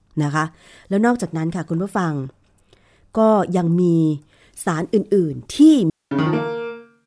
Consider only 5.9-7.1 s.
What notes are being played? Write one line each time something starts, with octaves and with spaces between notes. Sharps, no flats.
C#3
D#3
F3
A#3